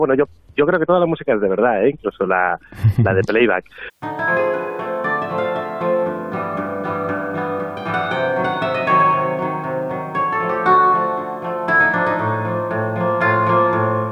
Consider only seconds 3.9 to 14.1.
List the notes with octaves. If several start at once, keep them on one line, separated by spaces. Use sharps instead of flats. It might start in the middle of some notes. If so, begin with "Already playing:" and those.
D3 D#4
E4
F3 A3 C4
G#4
D3 B4
F3 A3 C4
D3 D5
E5
F3 A3 C4
F5
D3 E5
F3 A3 C4
G2
E3 G3 B3
G2
E3 G3 B3
G2
E3 G3 B3
G2
G5
E3 G3 B3
F#5
C3 G5
D#3 F#3
F#5
C3 E5
D#5
D#3 F#3 C#5
C#5
C3
D#3 F#3
C3
D#3 F#3
D3 C#5
A4
F3 A3
G4
D3 F#4
F3 A3
D3
F3 A3
D3 E4
D#4
F3 A3 D4
D#4
A2
F3 A#3
A2
F3 A#3
A2 F4
F3 A#3
A2